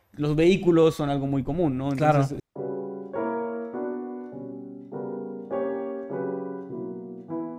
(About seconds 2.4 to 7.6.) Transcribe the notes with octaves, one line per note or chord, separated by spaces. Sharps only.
C#3 G3 C#4 F#4 B4
A#3 E4 A#4 C#5
B3 D4 F#4 B4
B2 G3 C#4
C#3 G3 B3 F#4 A#4
A#3 C#4 G4 C#5
C#3 F#3 C#4 G4 B4
B2 F#3 A#3 E4
E3 B3 E4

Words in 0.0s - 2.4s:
los vehículos son algo muy común, ¿no? Entonces Claro.